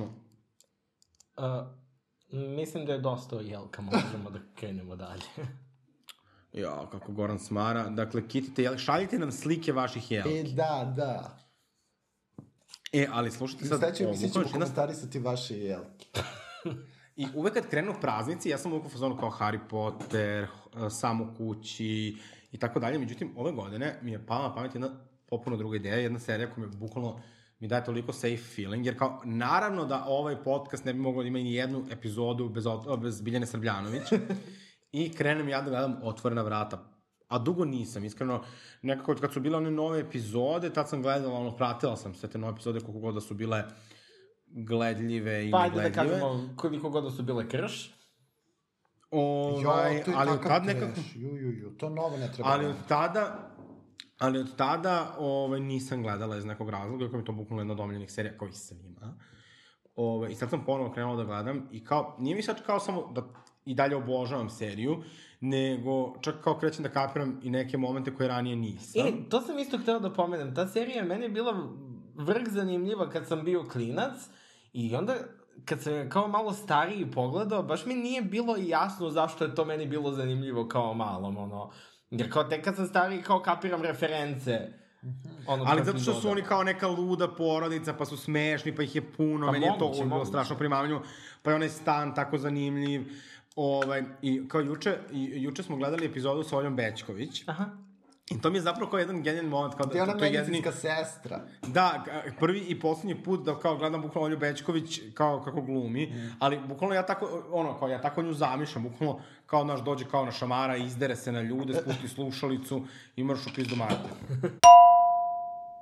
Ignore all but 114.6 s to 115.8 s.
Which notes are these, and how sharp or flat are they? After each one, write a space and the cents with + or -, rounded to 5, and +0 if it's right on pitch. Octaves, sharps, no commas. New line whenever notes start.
F5 +0 B5 +0